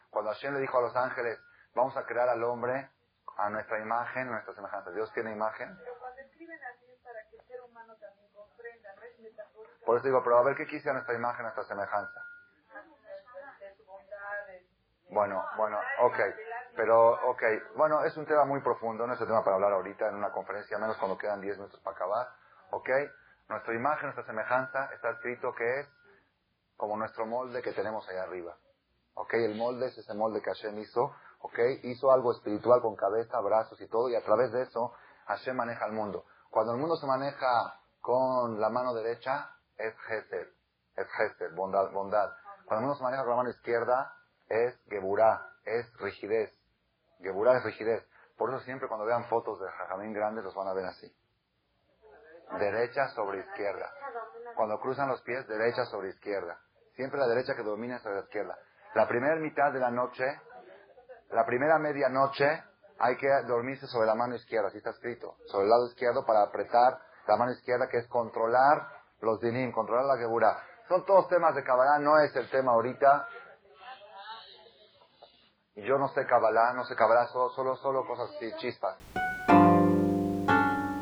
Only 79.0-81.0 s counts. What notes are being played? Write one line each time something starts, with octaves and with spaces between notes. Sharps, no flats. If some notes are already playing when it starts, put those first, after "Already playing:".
F#5
G2 F3 F4 D5
C#4 D4 A4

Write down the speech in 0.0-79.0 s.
Cuando Hashem le dijo a los ángeles, vamos a crear al hombre a nuestra imagen, nuestra semejanza. Dios tiene imagen. Pero cuando escriben así es para que el ser humano también comprenda, no es metafórica. Por eso digo, pero a ver qué quise a nuestra imagen, a nuestra semejanza. Bueno, bueno, ok. Pero, ok. Bueno, es un tema muy profundo, no es un tema para hablar ahorita en una conferencia, menos cuando quedan 10 minutos para acabar. Ok. Nuestra imagen, nuestra semejanza, está escrito que es como nuestro molde que tenemos ahí arriba. Ok. El molde es ese molde que Hashem hizo ¿ok? Hizo algo espiritual con cabeza, brazos y todo, y a través de eso Hashem maneja el mundo. Cuando el mundo se maneja con la mano derecha, es Gesed, es Gesed, bondad, bondad. Cuando el mundo se maneja con la mano izquierda, es Geburah, es rigidez. Geburah es rigidez. Por eso siempre cuando vean fotos de Jajamín grandes los van a ver así. Derecha sobre izquierda. Cuando cruzan los pies, derecha sobre izquierda. Siempre la derecha que domina sobre la izquierda. La primera mitad de la noche la primera medianoche hay que dormirse sobre la mano izquierda, así está escrito, sobre el lado izquierdo para apretar la mano izquierda, que es controlar los dinim, controlar la gebura. Son todos temas de Kabbalah, no es el tema ahorita. Yo no sé Kabbalah, no sé Kabbalah, solo, solo, cosas así, chispas.